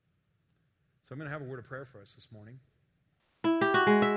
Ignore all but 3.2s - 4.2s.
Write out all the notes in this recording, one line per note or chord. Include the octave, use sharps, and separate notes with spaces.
E4
G4
F#4
G#3
E5